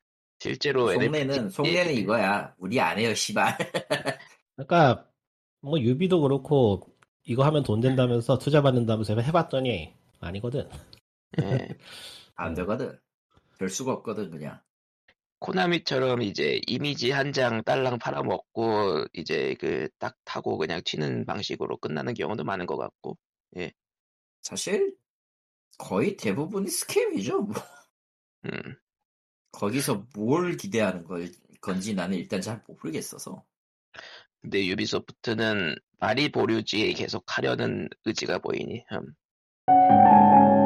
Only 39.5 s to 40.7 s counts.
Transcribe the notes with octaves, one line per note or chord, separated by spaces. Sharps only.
C#4 F#5
G#2 G5
A5
G#2 G#5
C#4 G#5